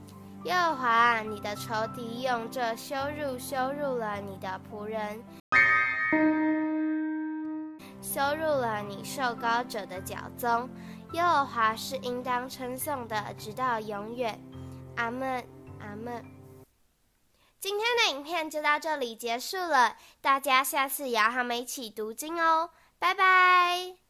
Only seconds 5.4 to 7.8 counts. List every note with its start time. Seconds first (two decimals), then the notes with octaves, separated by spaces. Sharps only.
5.52 D#6 G6 A6 A#6 C7 C#7
6.12 D#4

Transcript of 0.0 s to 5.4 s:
耶和华，你的仇敌用这羞辱羞辱了你的仆人，